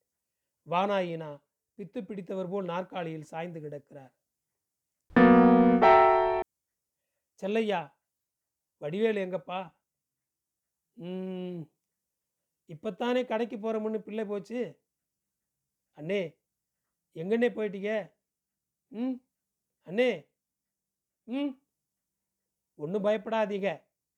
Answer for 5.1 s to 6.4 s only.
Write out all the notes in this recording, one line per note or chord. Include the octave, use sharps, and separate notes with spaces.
F#3 A#3 B3 A6
F#4 A4 E5 G5 A5 A#5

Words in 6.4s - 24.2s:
செல்லையா வடிவேலு எங்கப்பா? ம் இப்பத்தானே கடைக்கு போகிறோம்னு பிள்ளை போச்சு? அண்ணே எங்கண்ணே போயிட்டீங்க? ம் அண்ணே ம். ஒன்றும் பயப்படாதீங்க.